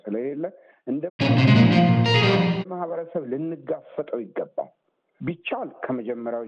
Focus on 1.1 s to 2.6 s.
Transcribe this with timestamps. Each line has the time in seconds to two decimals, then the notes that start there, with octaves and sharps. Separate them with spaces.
1.20 A#2 C#3 C#4
1.38 C3 C4
1.47 G#3
1.55 A#2 F3 A#3
1.72 F3 F4
1.89 A#2
2.06 A#4
2.14 G#4
2.23 F3 G3 G4